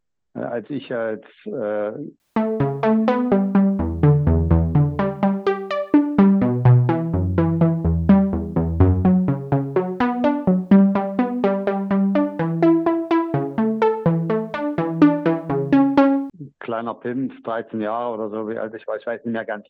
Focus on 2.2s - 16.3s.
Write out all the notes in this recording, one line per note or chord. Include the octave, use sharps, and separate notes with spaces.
A3
C#3
A3
B3
G3
G3
E2
D3
E2
E2
D3
G3
G3
G4
D5
D4
G3
B2
B2
E3
F#2
E3
E3
E2
G3
E2
E2
F#2
F#3
C#3
C#3
F#3
B3
D4
F#3
G3
G3
B3
G3
G3
G3
D4
E3
E4
E4
E4
C#3
A3
A4
E3
A3
D4
E3
D4
E3
C#3
C#4
C#4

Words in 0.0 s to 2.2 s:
Äh, als ich als äh,